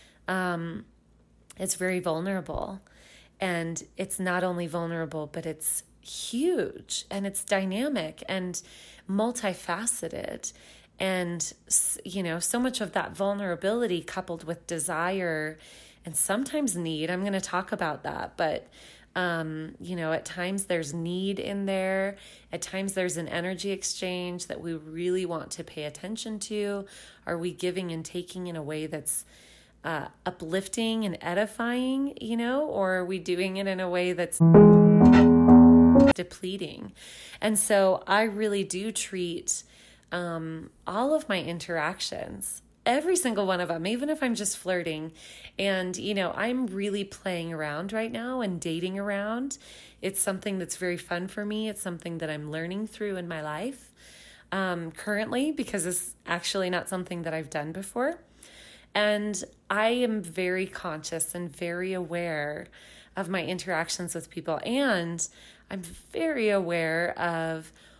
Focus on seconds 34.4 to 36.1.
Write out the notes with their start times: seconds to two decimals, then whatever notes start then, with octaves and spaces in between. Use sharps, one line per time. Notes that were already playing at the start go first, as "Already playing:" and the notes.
Already playing: E3
34.54 G#3
35.01 E2
35.48 E2
35.95 C#4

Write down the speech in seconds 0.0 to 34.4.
um, it's very vulnerable. And it's not only vulnerable, but it's huge and it's dynamic and multifaceted. And you know so much of that vulnerability coupled with desire and sometimes need i'm going to talk about that but um, you know at times there's need in there. At times there's an energy exchange that we really want to pay attention to. Are we giving and taking in a way that's uh, uplifting and edifying, you know, or are we doing it in a way that's